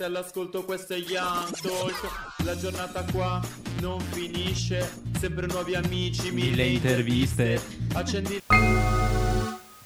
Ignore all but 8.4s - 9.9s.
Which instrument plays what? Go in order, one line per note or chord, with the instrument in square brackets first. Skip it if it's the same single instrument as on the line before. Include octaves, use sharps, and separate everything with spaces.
[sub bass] F1 [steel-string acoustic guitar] G#2 [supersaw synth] A3 F#4 F#5 [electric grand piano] D#6 C7 D#7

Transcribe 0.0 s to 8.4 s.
all'ascolto, questo è Young Talk. La giornata qua non finisce. Sempre nuovi amici, Mille interviste. Accendi